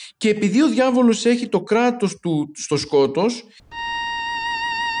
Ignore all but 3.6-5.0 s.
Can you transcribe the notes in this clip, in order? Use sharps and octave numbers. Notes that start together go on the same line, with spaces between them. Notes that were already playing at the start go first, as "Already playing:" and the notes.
A#5